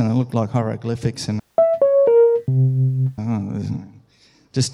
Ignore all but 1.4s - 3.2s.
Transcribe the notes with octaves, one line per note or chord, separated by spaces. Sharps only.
E5
C#5
A#4
C3